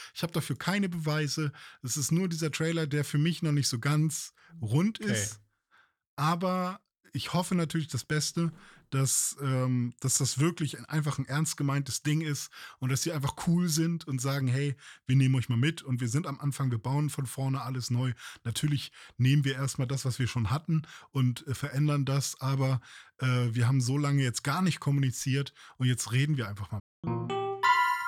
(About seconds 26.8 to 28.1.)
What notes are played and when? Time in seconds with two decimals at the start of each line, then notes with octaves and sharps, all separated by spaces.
27.04 A#2 E3
27.30 G4
27.63 B5 C6 F6 A6 B6